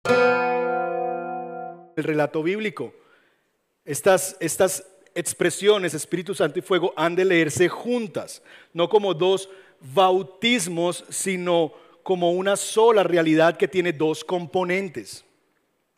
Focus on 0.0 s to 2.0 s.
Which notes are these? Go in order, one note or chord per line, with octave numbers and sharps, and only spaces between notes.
F3 B3